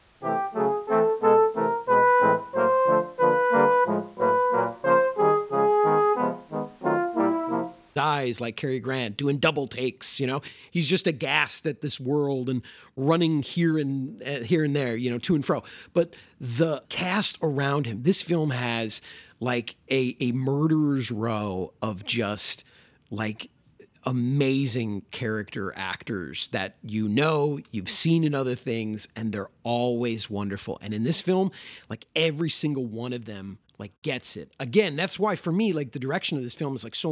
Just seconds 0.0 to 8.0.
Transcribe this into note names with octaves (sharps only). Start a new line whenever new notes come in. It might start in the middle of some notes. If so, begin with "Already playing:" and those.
C3 E3 A3 C4 G4
C#3 F#3 A3 G#4
E3 A3 C4 A4
B2 G#3 B3 A4
C3 E3 A3 C4 A#4
B2 G#3 C4 B4
A2 E3 G#3 C4
A2 F#3 A#3 C5
D3 F3 A3
D3 F3 A#3 B4
D3 G3 A#3
A2 F3 G#3
A2 F#3 A#3 B4
A#2 F#3 A#3
C#3 F3 A#3 C5
D#3 G3 C4 G#4
C#3 F3 G#3 G#4
D#3 G#3 B3
C3 F3 G#3 B3
D#3 G#3 B3
D#3 F#3 A3 C4 F4
A#2 G3 A#3 E4
C3 F3 A#3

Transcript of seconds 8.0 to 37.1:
eyes like Cary Grant, doing double takes, you know. He's just aghast at this world and running here and uh, here and there, you know, to and fro. But the cast around him, this film has like a a murderer's row of just like amazing character actors that you know, you've seen in other things, and they're always wonderful. And in this film, like every single one of them like gets it. Again, that's why for me, like the direction of this film is like so